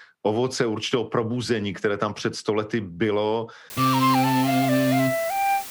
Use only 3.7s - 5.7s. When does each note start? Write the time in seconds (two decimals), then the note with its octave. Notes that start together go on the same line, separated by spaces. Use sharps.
3.77 C3 D6
3.94 A#5
4.01 C6
4.14 G5
4.24 A5
4.46 F5
4.69 D5
4.92 F5
4.99 E5
5.30 G5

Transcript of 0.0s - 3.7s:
ovoce určitého probuzení, které tam před stolety bylo,